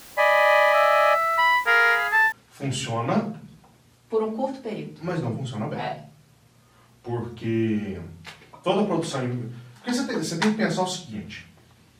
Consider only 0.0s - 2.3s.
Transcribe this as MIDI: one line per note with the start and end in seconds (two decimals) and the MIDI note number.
0.18 1.13 74
0.18 1.13 75
0.18 1.13 80
0.18 0.72 83
0.74 1.52 76
1.38 1.58 83
1.67 2.23 68
1.67 1.95 70
1.67 2.07 77
1.67 2.07 83
1.67 2.07 89
2.12 2.27 81